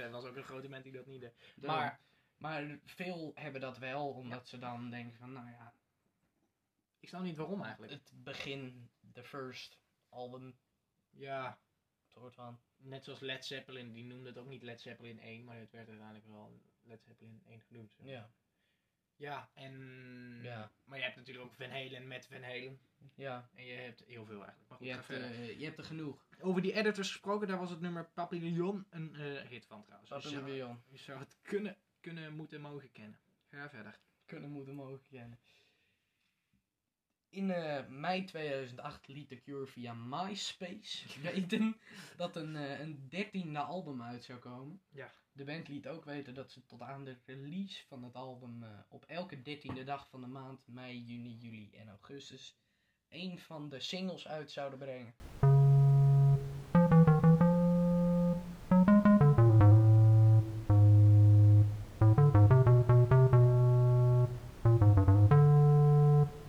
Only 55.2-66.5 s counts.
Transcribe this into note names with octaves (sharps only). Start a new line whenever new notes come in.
C#3
F3
E3
D#3
E3
F3
F#3
G#3
G#3
D3
A#2
A2
G#2
A2
G#2
A2
D3
G#2
C3
B2
B2
C3
B2
A#2
G#2
G2
G2
G#2
D3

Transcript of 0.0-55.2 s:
Er was ook een grote band die dat niet deed. maar, maar veel hebben dat wel, omdat ze dan denken van, nou ja, Ik snap niet waarom eigenlijk. het begin, the first album, Ja, soort van. net zoals Led Zeppelin. Die noemde het ook niet Led Zeppelin 1. Maar het werd uiteindelijk wel Led Zeppelin 1 genoemd. Ja, Ja, en... Ja. Maar je hebt natuurlijk ook Van Halen met Van Halen. ja. En je hebt heel veel eigenlijk. Maar goed, Je hebt, eh, je hebt er genoeg. Over die editors gesproken, daar was het nummer Papillon een eh, hit van trouwens. Je zou- Papillon. Je zou het kunnen, kunnen moeten mogen kennen. Ga verder. kunnen moeten mogen kennen. In eh, mei 2008 liet The Cure via MySpace weten dat een, eh, een dertiende album uit zou komen. Ja. De band liet ook weten dat ze tot aan de release van het album eh, op elke dertiende dag van de maand mei, juni, juli en augustus één van de singles uit zouden brengen.